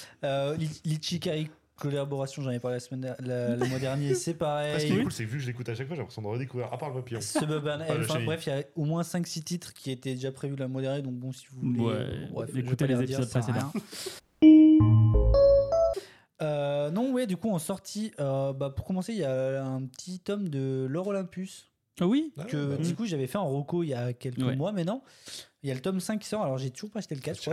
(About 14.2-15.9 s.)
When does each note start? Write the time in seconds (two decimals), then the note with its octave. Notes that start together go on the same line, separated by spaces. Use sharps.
14.42 D#4
14.80 A2
15.14 A1
15.34 C#5
15.72 E5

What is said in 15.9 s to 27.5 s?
Euh, non, ouais, du coup, en sortie, euh, bah, pour commencer, il y a un petit tome de L'Or Olympus Ah oui Ah, que bah, du coup j'avais fait en Roco il y a quelques Ouais. mois maintenant. Il y a le tome 5 qui sort, alors j'ai toujours pas acheté le 4, je crois.